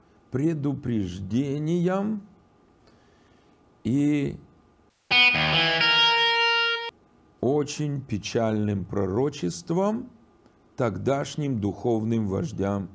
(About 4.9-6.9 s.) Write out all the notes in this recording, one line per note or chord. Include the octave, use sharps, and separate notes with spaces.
B3
D#2
E3
A#4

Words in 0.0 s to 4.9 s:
предупреждениям и